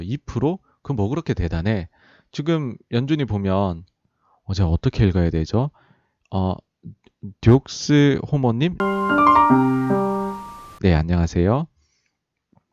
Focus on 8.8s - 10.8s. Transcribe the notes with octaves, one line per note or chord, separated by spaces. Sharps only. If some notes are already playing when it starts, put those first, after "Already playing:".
Already playing: G3 C6 F6
D4 F6
D6
C6
A#5 D6
C3
G3